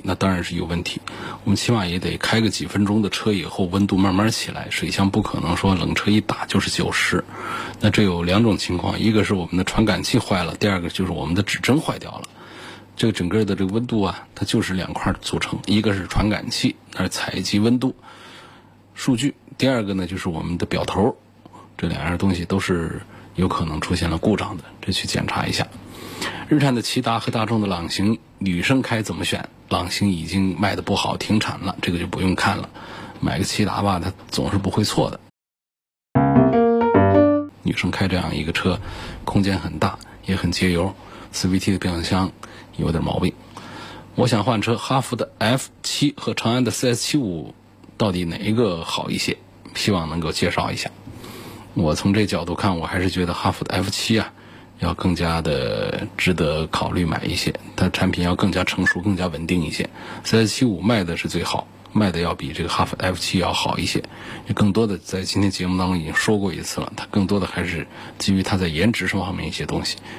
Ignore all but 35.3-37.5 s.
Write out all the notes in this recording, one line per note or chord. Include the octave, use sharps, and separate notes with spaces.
C#2
C2
A#3
A#4
G2
D4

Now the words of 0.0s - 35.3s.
那当然是有问题。我们起码也得开个几分钟的车以后，温度慢慢起来。水箱不可能说冷车一打就是九十。那这有两种情况，一个是我们的传感器坏了，第二个就是我们的指针坏掉了。这个整个的这个温度啊，它就是两块组成，一个是传感器，那是采集温度数据；第二个呢，就是我们的表头，这两样东西都是有可能出现了故障的，这去检查一下。日产的骐达和大众的朗行，女生开怎么选？朗行已经卖的不好，停产了，这个就不用看了。买个骐达吧，它总是不会错的。